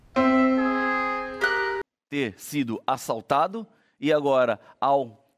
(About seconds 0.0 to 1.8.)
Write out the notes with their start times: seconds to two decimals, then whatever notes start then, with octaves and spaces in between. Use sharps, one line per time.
0.16 C4 E5
0.58 G#4
1.41 G4 A#4 F#6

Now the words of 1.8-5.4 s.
ter sido assaltado e agora, ao